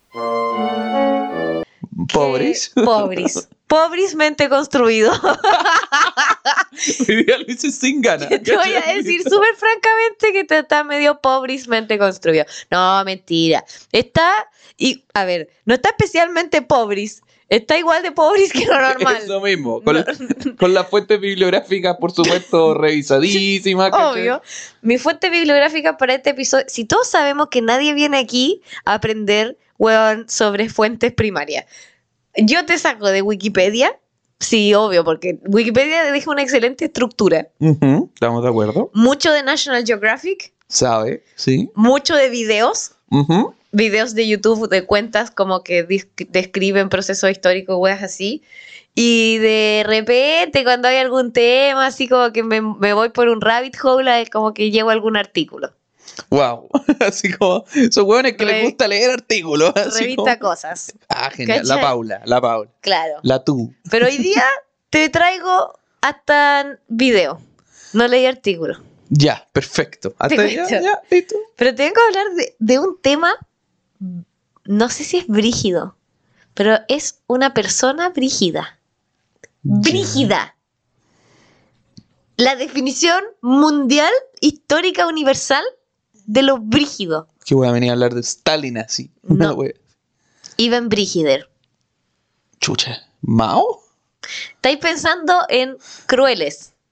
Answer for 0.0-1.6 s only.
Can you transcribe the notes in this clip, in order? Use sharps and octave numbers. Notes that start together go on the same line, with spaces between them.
A#2 C6
A#2 A3 F#5
C#4
E2 D5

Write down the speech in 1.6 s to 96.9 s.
que- pobres. Pobris. Pobrismente construido. Hoy día lo hice sin ganas. Te voy a decir súper francamente que te está medio pobrismente construido. No, mentira. Está, y a ver, no está especialmente pobris. Está igual de pobris que lo normal. Eso mismo, con, con las fuentes bibliográficas, por supuesto, revisadísimas. ¿cachai? Obvio. Mi fuente bibliográfica para este episodio. Si todos sabemos que nadie viene aquí a aprender, weón, sobre fuentes primarias. Yo te saco de Wikipedia. Sí, obvio, porque Wikipedia deja una excelente estructura. ¿Estamos de acuerdo? Mucho de National Geographic, ¿Sabe? Sí. mucho de videos. Videos de YouTube de cuentas como que describen procesos históricos, weas así. Y de repente, cuando hay algún tema, así como que me, me voy por un rabbit hole, como que llevo algún artículo. Wow. Así como esos hueones que les gusta leer artículos. así Revista como- cosas. Ah, genial. La. Paula, la Paula. Claro. La tú. Pero hoy día te traigo hasta video. No leí artículos. Ya, perfecto. Hasta Te ya, ya, listo. Pero tengo que hablar de, de un tema, no sé si es brígido, pero es una persona brígida. Brígida. La definición mundial, histórica, universal de lo brígido. Que voy a venir a hablar de Stalin así. No. Ivan Brígider. Chucha. ¿Mao? Estáis pensando en crueles.